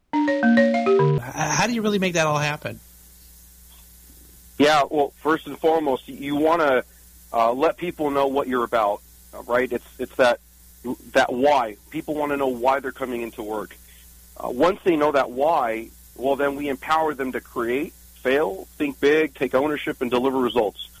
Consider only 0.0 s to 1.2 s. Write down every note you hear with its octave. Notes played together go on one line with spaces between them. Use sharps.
D4
C#5
A#3
C#5
F5
G4
D3